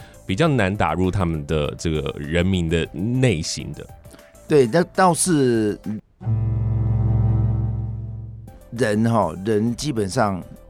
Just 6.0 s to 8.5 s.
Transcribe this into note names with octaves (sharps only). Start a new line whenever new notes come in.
C2 A2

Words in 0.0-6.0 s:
比较难打入他们的这个人民的内心的，对，那倒是